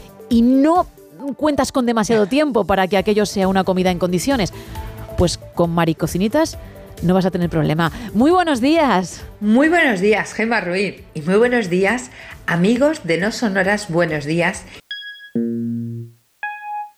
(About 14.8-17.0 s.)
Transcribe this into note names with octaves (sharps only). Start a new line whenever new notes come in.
G#6
A#2
G#5